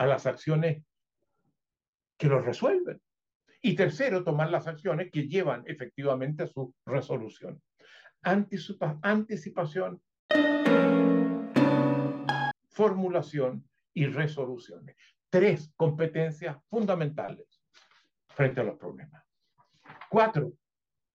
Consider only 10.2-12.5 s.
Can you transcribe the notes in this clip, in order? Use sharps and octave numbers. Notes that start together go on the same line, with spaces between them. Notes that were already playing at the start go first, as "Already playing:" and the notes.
D4 D#5
F3 A3 A#3 C#4 B4
C#3 B3 D4
G#5